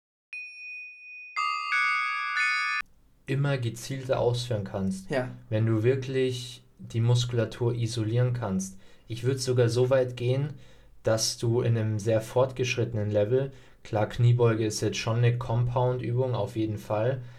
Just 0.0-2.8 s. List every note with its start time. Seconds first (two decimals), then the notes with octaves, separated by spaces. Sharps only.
0.33 D#7
1.36 D6 D#6 C7
1.72 F#6 G#6 C#7 D7
2.36 F#6 A6 C7 C#7 D#7